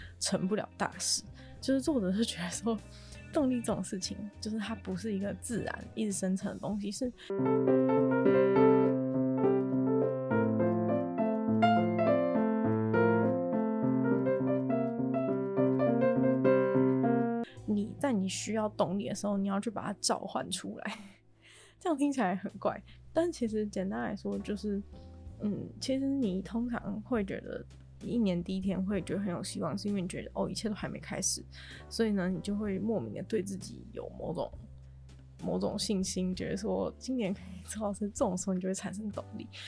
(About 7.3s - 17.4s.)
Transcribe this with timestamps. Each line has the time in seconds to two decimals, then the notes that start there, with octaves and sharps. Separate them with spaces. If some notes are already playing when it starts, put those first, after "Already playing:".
Already playing: G3
7.38 C3
7.45 A4
7.67 C4 G4
7.89 A4
7.97 C3
8.11 A#4
8.25 G3
8.34 C5
8.56 C3 A4
8.84 C4
9.14 C3
9.38 A4
9.43 G3 G4
9.72 C3
9.87 A4
10.02 C4
10.31 A2 A#4
10.59 F3 C5
10.89 C4 D5
11.18 A3 E5
11.48 A2
11.62 F5
11.76 F3
11.98 E5
12.06 C4 D5
12.35 A3
12.64 A2
12.93 F3 A#4
13.23 C4
13.53 A3
13.82 C3
14.04 A#4
14.11 G3
14.26 C5
14.40 C3
14.47 D5
14.69 A#3 E5
14.98 C3
15.14 E5
15.28 G3
15.57 C3 D5
15.79 D5
15.87 A#3
16.01 C5
16.16 C3
16.23 C5
16.44 G3 C5
16.74 C3
17.03 A#3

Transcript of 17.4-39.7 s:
你在你需要动力的时候，你要去把它召唤出来。这样听起来很怪，但其实简单来说就是，嗯，其实你通常会觉得一年第一天会觉得很有希望，是因为你觉得哦，一切都还没开始，所以呢，你就会莫名的对自己有某种某种信心，觉得说今年可以做到是这种时候，你就会产生动力。